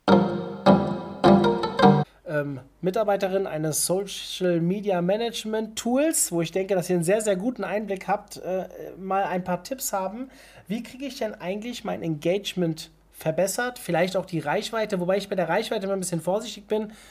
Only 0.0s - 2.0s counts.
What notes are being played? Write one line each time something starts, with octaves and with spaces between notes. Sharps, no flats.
G2 F3 A#4
F2 E3 G3
F2 E3 G3 F4
A#4
A4
C5
D3 G3 A#4